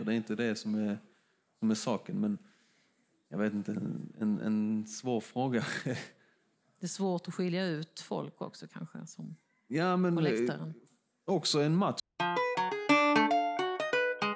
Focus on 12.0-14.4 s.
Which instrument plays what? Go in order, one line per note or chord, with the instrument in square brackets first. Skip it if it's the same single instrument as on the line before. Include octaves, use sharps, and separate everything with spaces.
[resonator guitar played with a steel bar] F3
B4
F#3
G#4
D4
A3
F5
F#4
D#5
B4
G#3